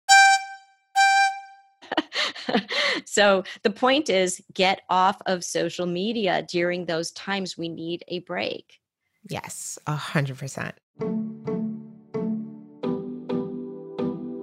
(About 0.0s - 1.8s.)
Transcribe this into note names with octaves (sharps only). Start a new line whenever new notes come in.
G5
G5